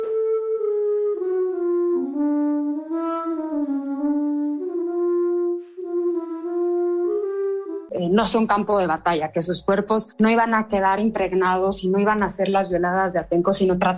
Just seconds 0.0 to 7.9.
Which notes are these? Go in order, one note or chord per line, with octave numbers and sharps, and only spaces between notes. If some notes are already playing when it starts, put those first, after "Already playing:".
Already playing: A4
G#4
F4
F#4
F#4
F4
C4
C#4
D4
D#4
E4
E4
D#4
D4
D4
C#4
C#4
D4
F#4
F4
E4
F4
F#4
F4
F4
F4
E4
E4
F4
G#4
G4
E4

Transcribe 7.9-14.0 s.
eh, no son campo de batalla, que sus cuerpos no iban a quedar impregnados y no iban a ser las violadas de Atenco, sino